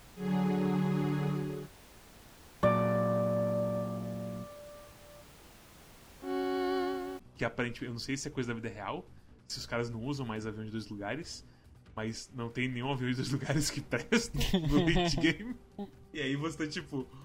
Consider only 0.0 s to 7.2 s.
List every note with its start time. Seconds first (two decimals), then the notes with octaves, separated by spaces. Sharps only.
0.14 D3 F#3 G#4
2.63 A#2 F#3 D5
6.23 C#4 F#4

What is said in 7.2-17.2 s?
que aparentemente, eu não sei se é coisa da vida real, se os caras não usam mais aviões de dois lugares, mas não tem nenhum avião de dois lugares que presta no late game. E aí você tá tipo,